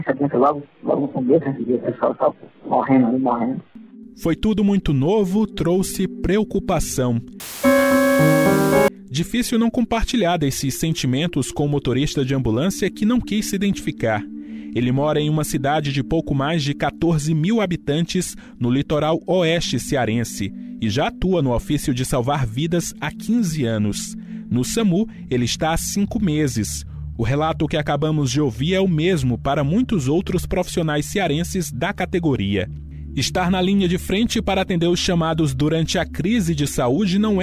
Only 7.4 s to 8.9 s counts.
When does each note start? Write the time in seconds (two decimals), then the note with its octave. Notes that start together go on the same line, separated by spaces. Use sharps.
7.64 C4 C#5
7.91 C4
8.19 D#3
8.46 G3
8.73 G#3 C#5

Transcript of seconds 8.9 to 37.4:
Difícil não compartilhar desses sentimentos com o motorista de ambulância que não quis se identificar. Ele mora em uma cidade de pouco mais de 14 mil habitantes no litoral oeste cearense e já atua no ofício de salvar vidas há 15 anos. No SAMU, ele está há cinco meses. O relato que acabamos de ouvir é o mesmo para muitos outros profissionais cearenses da categoria. Estar na linha de frente para atender os chamados durante a crise de saúde não